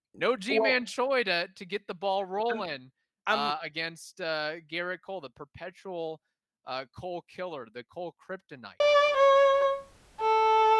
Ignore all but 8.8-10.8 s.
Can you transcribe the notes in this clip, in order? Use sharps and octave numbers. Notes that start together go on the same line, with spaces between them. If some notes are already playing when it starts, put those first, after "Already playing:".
Already playing: D5
C#5
A4